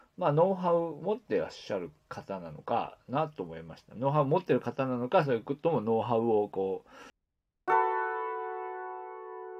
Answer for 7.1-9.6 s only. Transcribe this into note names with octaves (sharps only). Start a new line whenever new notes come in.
F#4 A4 B4